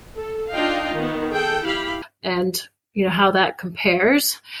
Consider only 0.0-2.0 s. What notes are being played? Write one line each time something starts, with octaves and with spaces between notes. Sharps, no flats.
A4
D4 D#4 F4 D#5 F5 G5
D#3 B3
G#4 A4 G5
E4 G4 F5 B5